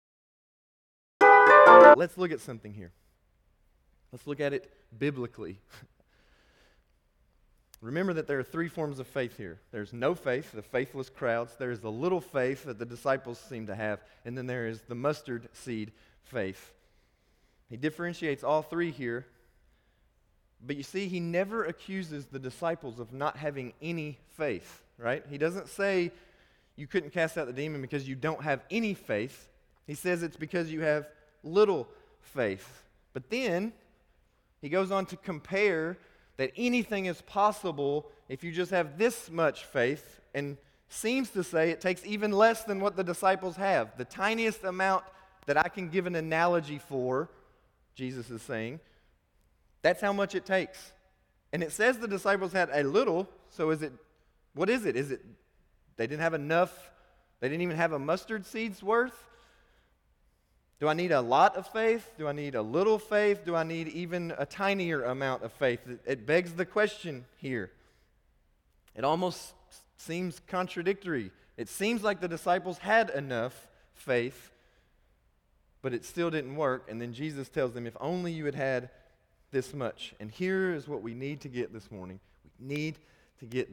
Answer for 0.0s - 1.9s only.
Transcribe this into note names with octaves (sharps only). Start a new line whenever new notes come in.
G4 G#4 B4
G#4 C5 D5
F3 A#3 A#4 D6
D4 E4